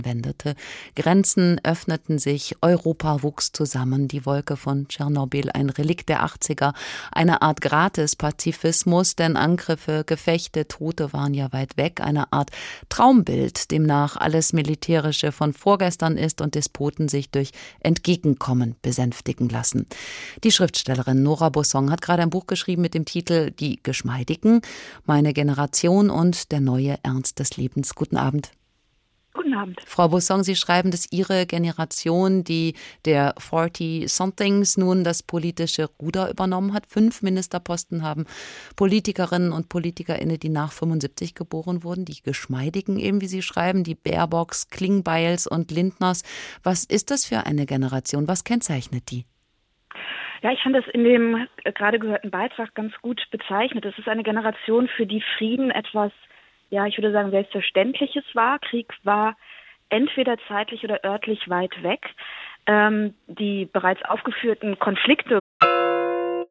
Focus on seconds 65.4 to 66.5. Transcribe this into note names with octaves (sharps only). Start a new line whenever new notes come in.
F4 B4 C#5 F5 E6